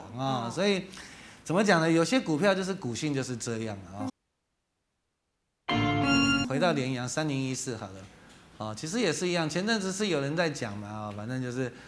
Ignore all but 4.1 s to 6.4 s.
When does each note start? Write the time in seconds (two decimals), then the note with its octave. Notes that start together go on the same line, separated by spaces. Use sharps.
5.69 A1 D3 A#3 F4 C6
6.03 F#1 A#3 C#4 F6